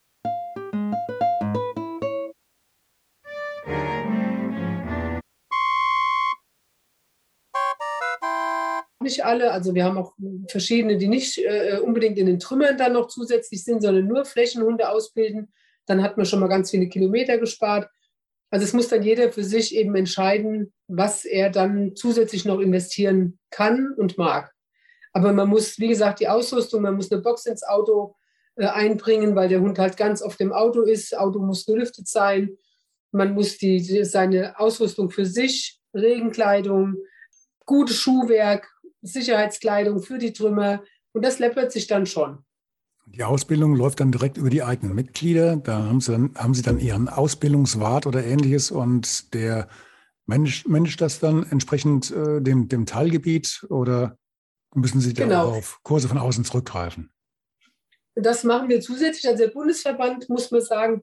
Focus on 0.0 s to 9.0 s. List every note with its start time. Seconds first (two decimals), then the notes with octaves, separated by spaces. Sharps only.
0.25 F5
0.56 G4
0.73 G#3
0.92 F5
1.09 B4
1.21 F5
1.41 G#2
1.55 B4
1.76 E4
2.02 C#5
3.26 D5
3.66 D#2 D3 F#3 G#4 A#4
4.01 A2 G3 A3 C4
4.52 G#2 F3 C#4
4.84 E2 A#2 D4
5.52 C6 C#6
7.54 C#5 G5 C6 C#6
7.80 D5 A#5
8.01 B4 F5 E6
8.22 E4 G5 C6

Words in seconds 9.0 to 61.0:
nicht alle. Also wir haben auch verschiedene, die nicht äh, unbedingt in den Trümmern dann noch zusätzlich sind, sondern nur Flächenhunde ausbilden. Dann hat man schon mal ganz viele Kilometer gespart. Also es muss dann jeder für sich eben entscheiden, was er dann zusätzlich noch investieren kann und mag. Aber man muss, wie gesagt, die Ausrüstung, man muss eine Box ins Auto äh, einbringen, weil der Hund halt ganz auf dem Auto ist. Auto muss gelüftet sein. Man muss die, die seine Ausrüstung für sich, Regenkleidung, gutes Schuhwerk, Sicherheitskleidung für die Trümmer. Und das läppert sich dann schon. Die Ausbildung läuft dann direkt über die eigenen Mitglieder. Da haben Sie dann, haben Sie dann Ihren Ausbildungswart oder ähnliches und der managt, managt das dann entsprechend äh, dem, dem Teilgebiet oder müssen Sie da genau. auf Kurse von außen zurückgreifen? Das machen wir zusätzlich. Also der Bundesverband, muss man sagen,